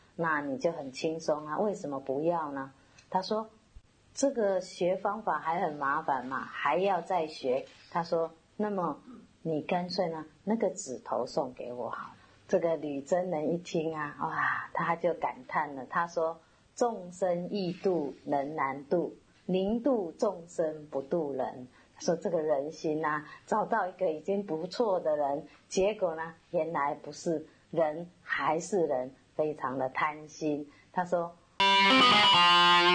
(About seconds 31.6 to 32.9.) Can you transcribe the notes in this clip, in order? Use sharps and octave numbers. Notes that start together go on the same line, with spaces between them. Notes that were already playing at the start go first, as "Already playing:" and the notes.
Already playing: G3
C4
B3
G#3
G3
F3